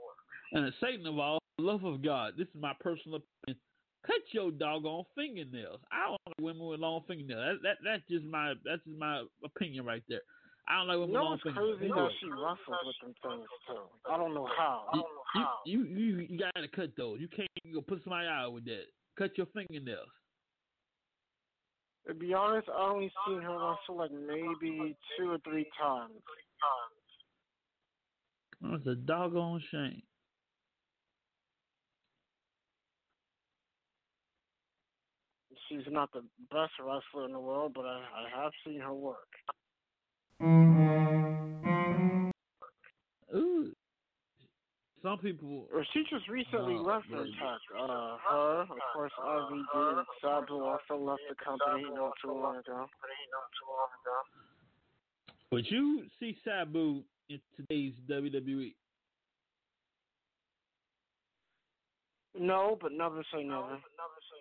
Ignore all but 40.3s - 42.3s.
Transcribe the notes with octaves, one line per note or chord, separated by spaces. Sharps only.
E3
D#3
F3
F#3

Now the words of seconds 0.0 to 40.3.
And second of all, love of God. This is my personal opinion. Cut your doggone fingernails. I don't like women with long fingernails. That, that that's just my that's just my opinion right there. I don't like women You know with long what's fingernails. crazy how she wrestles with them things too. I don't know how. I don't know You, how. you, you, you gotta cut those. You can't go put somebody out with that. Cut your fingernails. To be honest, I only seen her wrestle like maybe two or three times. That's a doggone shame. She's not the best wrestler in the world, but I, I have seen her work.